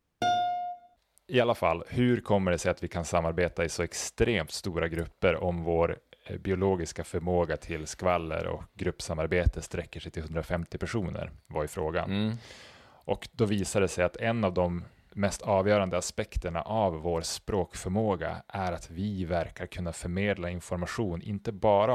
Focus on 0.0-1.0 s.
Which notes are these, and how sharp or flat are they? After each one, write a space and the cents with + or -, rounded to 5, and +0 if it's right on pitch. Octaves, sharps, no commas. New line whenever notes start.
F5 +35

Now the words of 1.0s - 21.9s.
i alla fall, hur kommer det sig att vi kan samarbeta i så extremt stora grupper om vår eh, biologiska förmåga till skvaller och gruppsamarbete sträcker sig till 150 personer, var ju frågan. Mm. Och då visade det sig att en av de mest avgörande aspekterna av vår språkförmåga är att vi verkar kunna förmedla information, inte bara